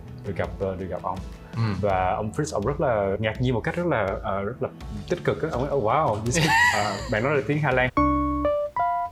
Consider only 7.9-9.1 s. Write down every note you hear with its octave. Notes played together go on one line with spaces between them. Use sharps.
C2 D4 C#6
D5
F5 B5